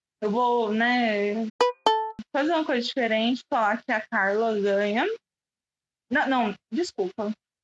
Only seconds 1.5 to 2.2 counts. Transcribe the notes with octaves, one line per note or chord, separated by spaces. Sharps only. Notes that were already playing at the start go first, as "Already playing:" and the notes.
B4
A4